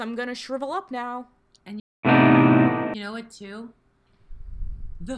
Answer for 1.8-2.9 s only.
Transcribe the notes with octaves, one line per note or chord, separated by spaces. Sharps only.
A2 C3 E3 B3 D4 D#4